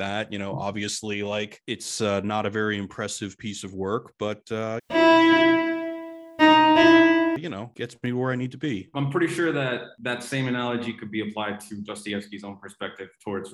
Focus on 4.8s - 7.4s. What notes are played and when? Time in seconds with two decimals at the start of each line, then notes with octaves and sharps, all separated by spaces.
4.92 E4
6.39 D#4
6.76 E4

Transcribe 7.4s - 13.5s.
you know gets me where I need to be. I'm pretty sure that that same analogy could be applied to Dostoevsky's own perspective towards